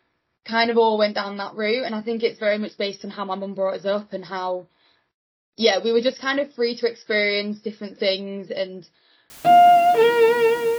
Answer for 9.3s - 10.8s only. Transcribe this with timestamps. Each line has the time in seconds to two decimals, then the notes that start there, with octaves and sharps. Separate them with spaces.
9.45 F5
9.97 A#4